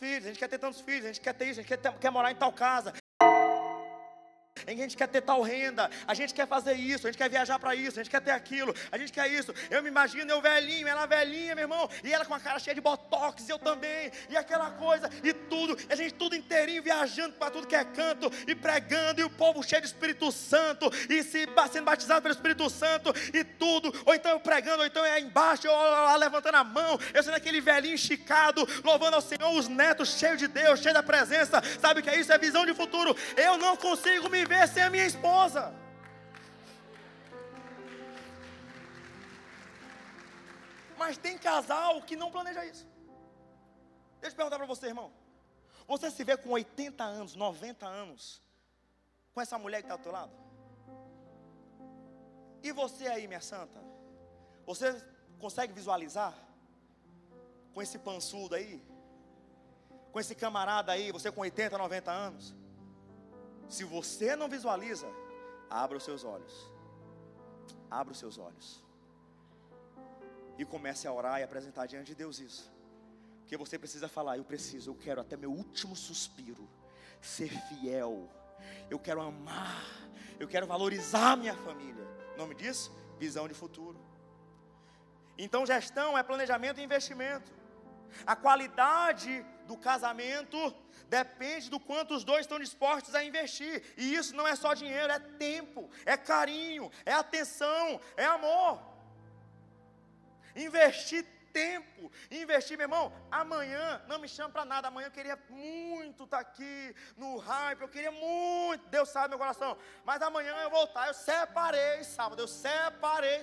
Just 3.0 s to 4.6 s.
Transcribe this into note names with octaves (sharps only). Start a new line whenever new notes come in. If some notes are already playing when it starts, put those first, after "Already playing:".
E4 A4 F5 F#5 C6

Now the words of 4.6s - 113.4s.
a gente quer ter tal renda, a gente quer fazer isso, a gente quer viajar para isso, a gente quer ter aquilo, a gente quer isso. Eu me imagino eu velhinho, ela velhinha, meu irmão, e ela com a cara cheia de botox, eu também, e aquela coisa, e tudo, e a gente tudo inteirinho viajando para tudo que é canto, e pregando, e o povo cheio de Espírito Santo, e se sendo batizado pelo Espírito Santo, e tudo, ou então eu pregando, ou então é embaixo, eu, eu levantando a mão, eu sendo aquele velhinho esticado, louvando ao Senhor, os neto cheio de Deus, cheio da presença. Sabe o que é isso? É visão de futuro. Eu não consigo me ver sem a minha esposa. Mas tem casal que não planeja isso. Deixa eu perguntar para você, irmão. Você se vê com 80 anos, 90 anos, com essa mulher que está ao teu lado? E você aí, minha santa? Você consegue visualizar com esse pançudo aí? Com esse camarada aí, você com 80, 90 anos? Se você não visualiza, abra os seus olhos. Abra os seus olhos. E comece a orar e apresentar diante de Deus isso. Porque você precisa falar, eu preciso, eu quero até meu último suspiro ser fiel. Eu quero amar, eu quero valorizar minha família. Nome disso? Visão de futuro. Então, gestão é planejamento e investimento. A qualidade do casamento depende do quanto os dois estão dispostos a investir. E isso não é só dinheiro, é tempo, é carinho, é atenção, é amor. Investir tempo, investir, meu irmão. Amanhã não me chama para nada. Amanhã eu queria muito estar tá aqui no hype, eu queria muito. Deus sabe meu coração. Mas amanhã eu voltar. Eu separei sábado, eu separei